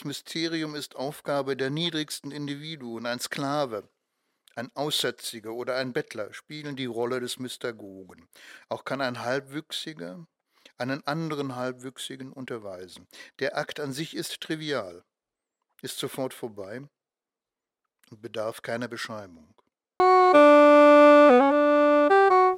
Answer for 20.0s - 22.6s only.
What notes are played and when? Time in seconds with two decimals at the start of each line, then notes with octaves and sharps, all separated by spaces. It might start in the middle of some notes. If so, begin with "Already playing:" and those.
Already playing: F#4
20.34 D4
21.30 B3
21.40 C#4
21.51 D4
22.10 G4
22.30 F#4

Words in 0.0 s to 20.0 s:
Mysterium ist Aufgabe der niedrigsten Individuen. Ein Sklave, ein Aussätziger oder ein Bettler spielen die Rolle des Mystagogen. Auch kann ein Halbwüchsiger einen anderen Halbwüchsigen unterweisen. Der Akt an sich ist trivial ist sofort vorbei und bedarf keiner Beschreibung.